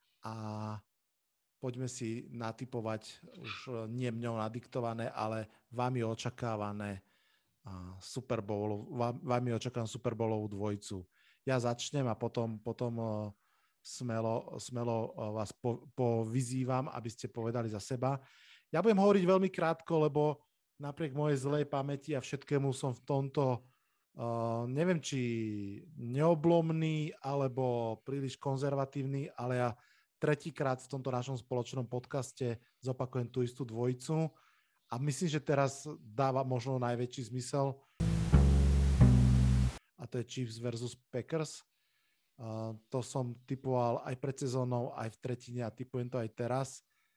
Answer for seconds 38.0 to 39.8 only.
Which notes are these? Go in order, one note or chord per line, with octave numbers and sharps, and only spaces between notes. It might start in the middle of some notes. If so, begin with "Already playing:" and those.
Already playing: B1 A2 E3
C#2 C#3 F#3
B1 B2 G3 B3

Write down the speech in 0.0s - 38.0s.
a poďme si natypovať už nie mňou nadiktované, ale vami očakávané uh, Super Bowl, vami očakávam Super Bowlovú dvojcu. Ja začnem a potom, potom uh, smelo, smelo eh, vás po, povyzývam, aby ste povedali za seba. Ja budem hovoriť veľmi krátko, lebo napriek mojej zlej pamäti a všetkému som v tomto, uh, neviem, či neoblomný alebo príliš konzervatívny, ale ja tretíkrát v tomto našom spoločnom podcaste zopakujem tú istú dvojicu a myslím, že teraz dáva možno najväčší zmysel